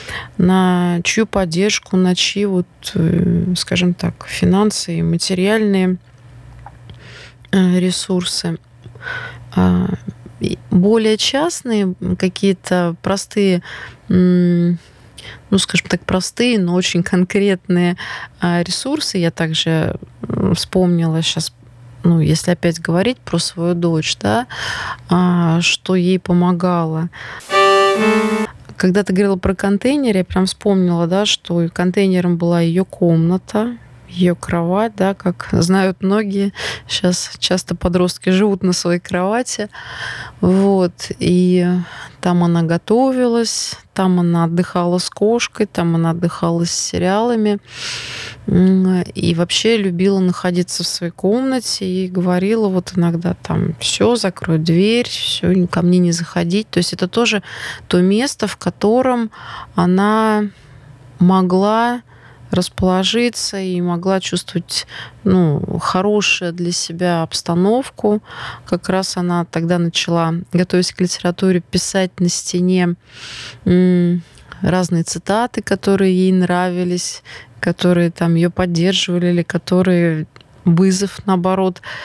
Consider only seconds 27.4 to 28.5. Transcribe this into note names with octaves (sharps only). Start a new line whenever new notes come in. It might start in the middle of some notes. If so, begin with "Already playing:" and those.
G4 D5
G#3 A3 A4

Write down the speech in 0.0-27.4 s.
на чью поддержку, на чьи, вот, э, скажем так, финансы и материальные ресурсы. Более частные, какие-то простые ну, скажем так, простые, но очень конкретные а, ресурсы. Я также вспомнила сейчас ну, если опять говорить про свою дочь, да, а, что ей помогало.